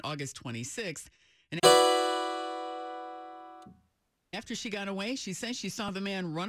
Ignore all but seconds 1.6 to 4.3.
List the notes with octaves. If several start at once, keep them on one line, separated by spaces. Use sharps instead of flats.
E4 F#4 B4 D5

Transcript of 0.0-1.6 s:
August 26th. And